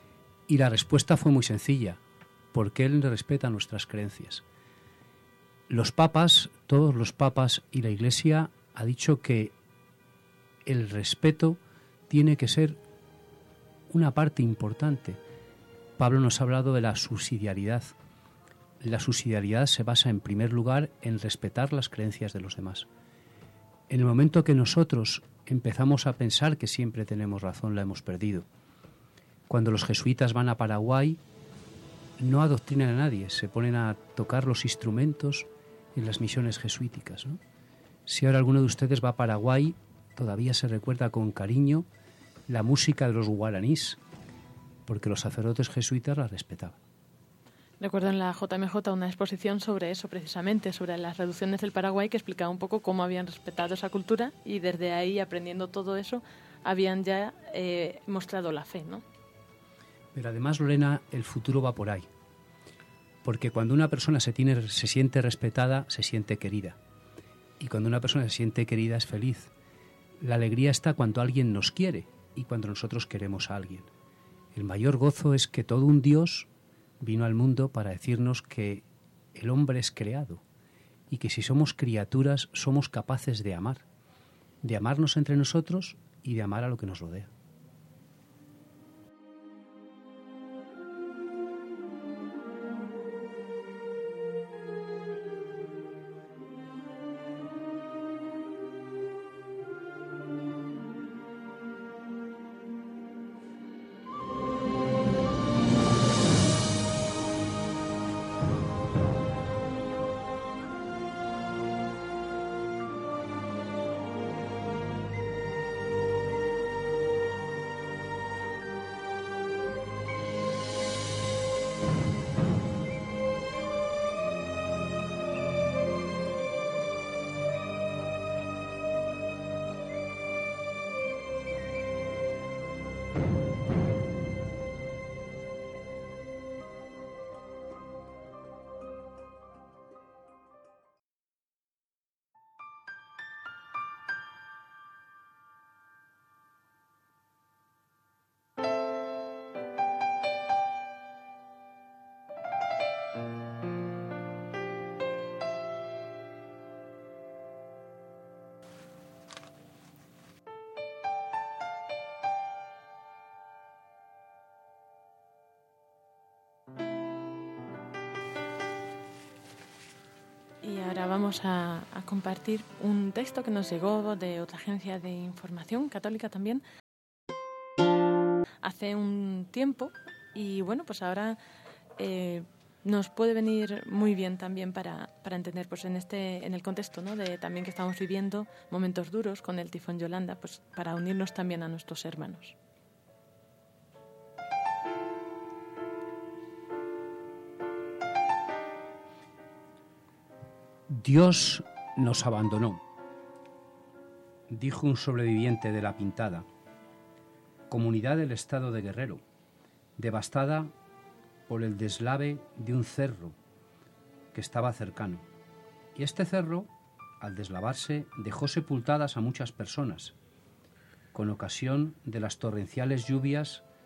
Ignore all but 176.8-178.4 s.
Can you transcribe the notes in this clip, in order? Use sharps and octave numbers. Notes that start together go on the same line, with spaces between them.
C5
F3 D4 F4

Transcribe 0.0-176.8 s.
Y la respuesta fue muy sencilla, porque él respeta nuestras creencias. Los papas, todos los papas y la Iglesia ha dicho que el respeto tiene que ser una parte importante Pablo nos ha hablado de la subsidiariedad. La subsidiariedad se basa en primer lugar en respetar las creencias de los demás. En el momento que nosotros empezamos a pensar que siempre tenemos razón, la hemos perdido. Cuando los jesuitas van a Paraguay, no adoctrinan a nadie, se ponen a tocar los instrumentos en las misiones jesuíticas. Si ahora alguno de ustedes va a Paraguay, todavía se recuerda con cariño la música de los guaraníes, porque los sacerdotes jesuitas la respetaban. Recuerdo en la JMJ una exposición sobre eso precisamente, sobre las reducciones del Paraguay, que explicaba un poco cómo habían respetado esa cultura y desde ahí, aprendiendo todo eso, habían ya eh, mostrado la fe, ¿no? Pero además, Lorena, el futuro va por ahí. Porque cuando una persona se, tiene, se siente respetada, se siente querida. Y cuando una persona se siente querida, es feliz. La alegría está cuando alguien nos quiere y cuando nosotros queremos a alguien. El mayor gozo es que todo un Dios vino al mundo para decirnos que el hombre es creado y que si somos criaturas somos capaces de amar, de amarnos entre nosotros y de amar a lo que nos rodea. Vamos a, compartir un texto que nos llegó de otra agencia de información, católica también,